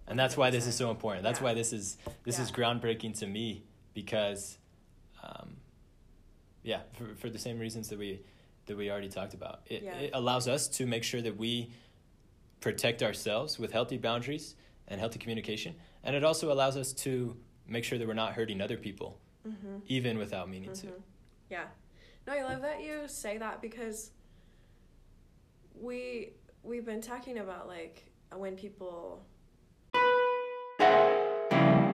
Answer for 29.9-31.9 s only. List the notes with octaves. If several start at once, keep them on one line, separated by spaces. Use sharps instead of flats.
B4
G#4 A#4 C5 E5 F#5
F2 C#3 G3 A#3 E4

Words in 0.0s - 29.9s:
and that's why this is so important that's Yeah. why this is this is groundbreaking to me because um, yeah for, for the same reasons that we that we already talked about it, Yeah. it allows us to make sure that we protect ourselves with healthy boundaries and healthy communication and it also allows us to make sure that we're not hurting other people Mhm. even without meaning to Mhm. Yeah. No, I love that you say that because we we've been talking about like when people